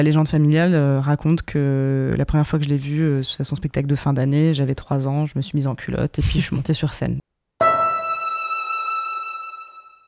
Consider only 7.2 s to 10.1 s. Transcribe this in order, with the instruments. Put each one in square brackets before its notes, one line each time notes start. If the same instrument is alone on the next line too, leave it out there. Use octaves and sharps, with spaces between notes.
[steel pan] E5 [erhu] E6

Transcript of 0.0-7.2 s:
légende familiale euh, raconte que la première fois que je l'ai vue, euh, à son spectacle de fin d'année, j'avais trois ans, je me suis mise en culotte et puis je suis montée sur scène.